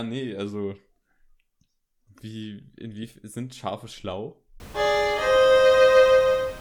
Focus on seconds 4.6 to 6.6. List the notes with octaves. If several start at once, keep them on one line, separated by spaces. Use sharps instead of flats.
G#4 D5
C5 D#5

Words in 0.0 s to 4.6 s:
nee, also. Wie, inwie, sind Schafe schlau?